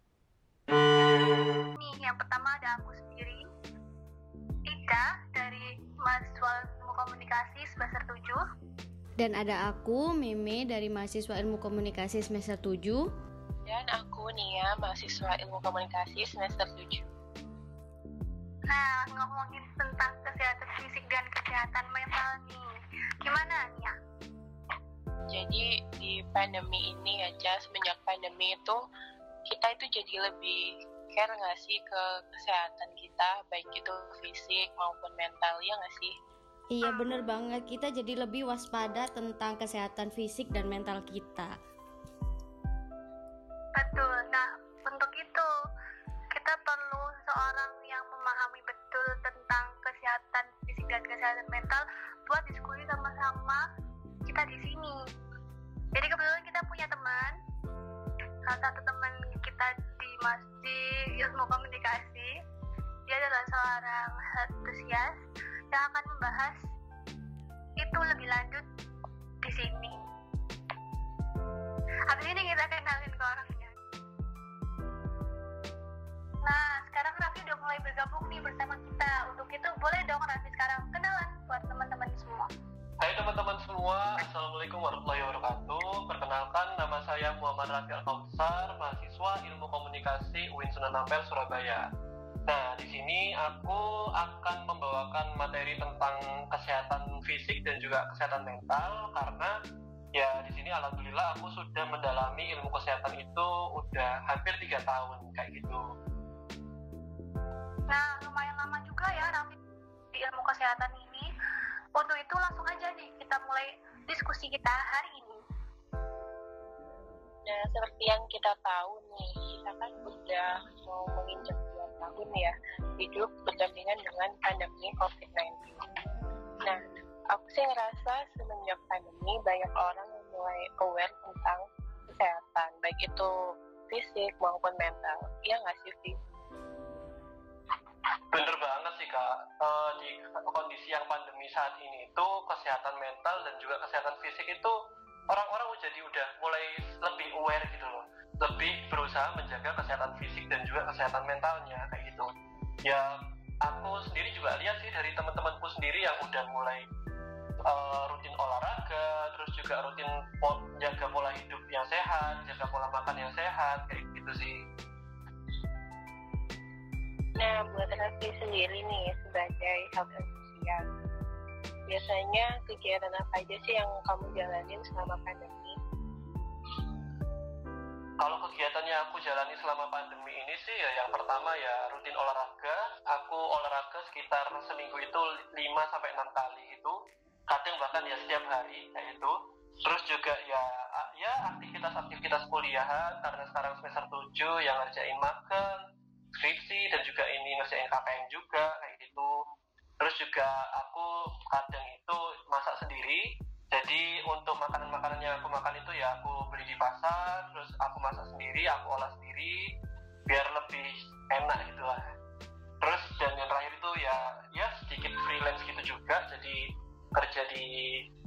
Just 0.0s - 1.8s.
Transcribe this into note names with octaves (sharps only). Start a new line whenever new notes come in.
D3 B5